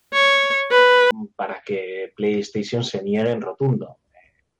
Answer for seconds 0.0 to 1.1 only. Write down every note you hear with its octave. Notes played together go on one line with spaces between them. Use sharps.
C#5
B4